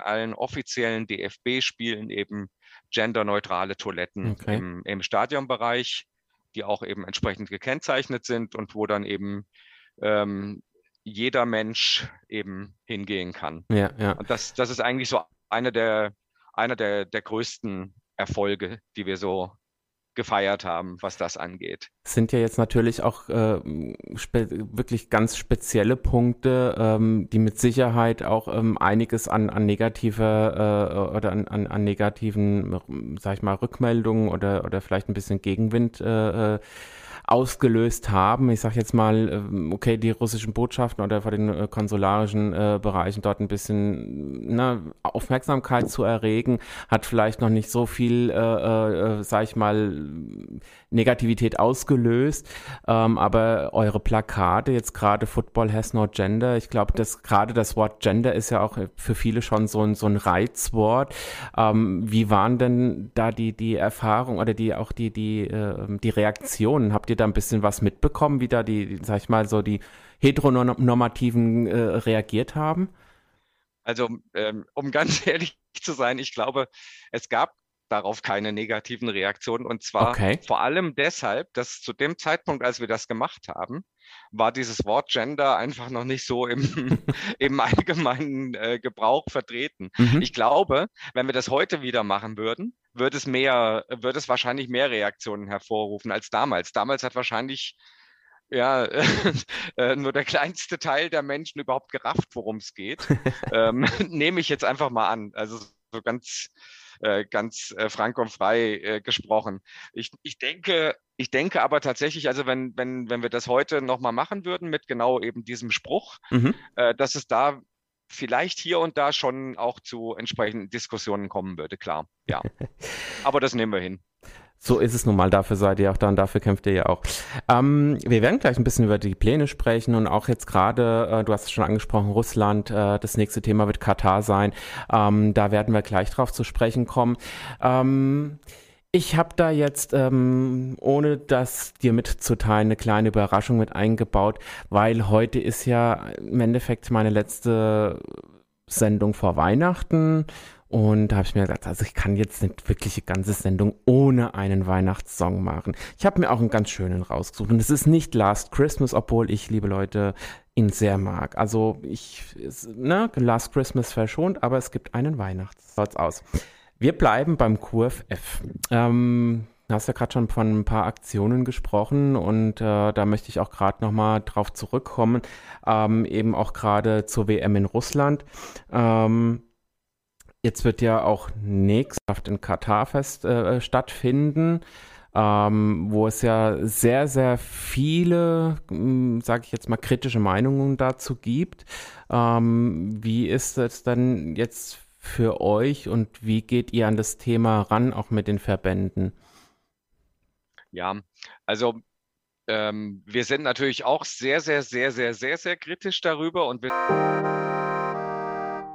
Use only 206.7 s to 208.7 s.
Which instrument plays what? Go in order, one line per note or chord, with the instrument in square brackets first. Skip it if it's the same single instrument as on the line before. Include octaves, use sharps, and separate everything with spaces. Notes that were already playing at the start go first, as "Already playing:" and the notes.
Already playing: [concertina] C4 F4 A#4 D#5 G5
[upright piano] D#3 G3
[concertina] C4 F4 A#4 D#5 G5
A#3 D#4 G4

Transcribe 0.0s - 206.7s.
allen offiziellen DFB-Spielen eben genderneutrale Toiletten okay. im, im Stadionbereich, die auch eben entsprechend gekennzeichnet sind und wo dann eben ähm, jeder Mensch eben hingehen kann. Ja, ja. Und das, das ist eigentlich so einer der, einer der, der größten Erfolge, die wir so gefeiert haben, was das angeht. Sind ja jetzt natürlich auch äh, wirklich ganz spezielle Punkte, ähm, die mit Sicherheit auch ähm, einiges an, an negative äh, oder an, an, an negativen, sag ich mal, Rückmeldungen oder, oder vielleicht ein bisschen Gegenwind äh, äh ausgelöst haben. Ich sage jetzt mal, ähm, okay, die russischen Botschaften oder vor den äh, konsularischen äh, Bereichen dort ein bisschen na, Aufmerksamkeit zu erregen, hat vielleicht noch nicht so viel, äh, äh, sag ich mal, Negativität ausgelöst. Ähm, aber eure Plakate, jetzt gerade Football has no gender, ich glaube, dass gerade das Wort Gender ist ja auch für viele schon so ein, so ein Reizwort. Ähm, wie waren denn da die, die Erfahrungen oder die auch die, die, äh, die Reaktionen? Habt ihr da ein bisschen was mitbekommen, wie da die, sag ich mal, so die Heteronormativen äh, reagiert haben? Also, ähm, um ganz ehrlich zu sein, ich glaube, es gab darauf keine negativen Reaktionen. Und zwar okay. vor allem deshalb, dass zu dem Zeitpunkt, als wir das gemacht haben, war dieses Wort Gender einfach noch nicht so im, im allgemeinen äh, Gebrauch vertreten. Mhm. Ich glaube, wenn wir das heute wieder machen würden, wird es mehr, wird es wahrscheinlich mehr Reaktionen hervorrufen als damals. Damals hat wahrscheinlich ja, äh, nur der kleinste Teil der Menschen überhaupt gerafft, worum es geht. ähm, nehme ich jetzt einfach mal an. Also so ganz, äh, ganz äh, frank und frei äh, gesprochen. Ich, ich denke, ich denke aber tatsächlich, also wenn, wenn, wenn wir das heute nochmal machen würden mit genau eben diesem Spruch, mhm. äh, dass es da vielleicht hier und da schon auch zu entsprechenden Diskussionen kommen würde, klar. Ja. Aber das nehmen wir hin. So ist es nun mal, dafür seid ihr auch da und dafür kämpft ihr ja auch. Ähm, wir werden gleich ein bisschen über die Pläne sprechen und auch jetzt gerade, äh, du hast es schon angesprochen, Russland, äh, das nächste Thema wird Katar sein. Ähm, da werden wir gleich drauf zu sprechen kommen. Ähm, ich habe da jetzt, ähm, ohne das dir mitzuteilen, eine kleine Überraschung mit eingebaut, weil heute ist ja im Endeffekt meine letzte Sendung vor Weihnachten. Und da habe ich mir gedacht, also ich kann jetzt nicht wirklich eine ganze Sendung ohne einen Weihnachtssong machen. Ich habe mir auch einen ganz schönen rausgesucht. Und es ist nicht Last Christmas, obwohl ich, liebe Leute, ihn sehr mag. Also ich, ne, Last Christmas verschont, aber es gibt einen Weihnachtssatz aus. Wir bleiben beim QFF. Ähm, Du hast ja gerade schon von ein paar Aktionen gesprochen und äh, da möchte ich auch gerade nochmal drauf zurückkommen, ähm, eben auch gerade zur WM in Russland. Ähm, jetzt wird ja auch nächstes in Katar fest äh, stattfinden, ähm, wo es ja sehr, sehr viele, hm, sage ich jetzt mal, kritische Meinungen dazu gibt. Ähm, wie ist es denn jetzt für euch und wie geht ihr an das Thema ran, auch mit den Verbänden? Ja, also ähm, wir sind natürlich auch sehr, sehr, sehr, sehr, sehr, sehr kritisch darüber und wir